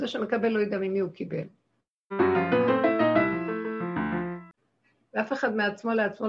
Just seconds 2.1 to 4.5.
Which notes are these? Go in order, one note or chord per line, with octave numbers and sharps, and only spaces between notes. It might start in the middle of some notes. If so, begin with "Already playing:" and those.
Already playing: G3
F#2 F#3 F#4
F#2 F3 F4
A#2 B3 B4
A3 C4 C5
A3 E4 E5
A#2 D#4 D#5
C2 E4 E5
F3
A3
A3
F3
D2
F3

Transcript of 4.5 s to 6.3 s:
ואף אחד מעצמו לעצמו